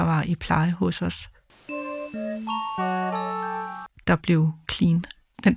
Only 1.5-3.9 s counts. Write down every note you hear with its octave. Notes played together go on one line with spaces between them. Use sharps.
D4 C5 D5 C6 E7
A3 C#5 D#5
A5 A#5 C#6 F7
F#3 F#4 C#5 D#5 D6
A4 G#5 E6
G5 G6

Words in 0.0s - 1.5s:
var i pleje hos os,